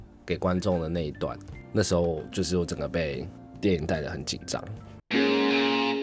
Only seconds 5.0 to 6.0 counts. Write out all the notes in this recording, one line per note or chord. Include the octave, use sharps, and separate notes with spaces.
G#2 A#3 C#4 G#4 C#5
A#2